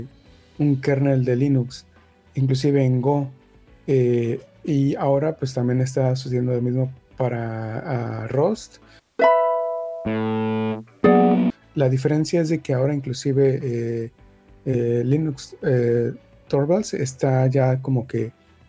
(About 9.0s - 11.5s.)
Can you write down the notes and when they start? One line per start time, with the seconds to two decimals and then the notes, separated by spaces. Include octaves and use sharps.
9.19 B4 E5 B5
10.06 A2
11.04 F#3 A#3 B3 G#4 D5 F#5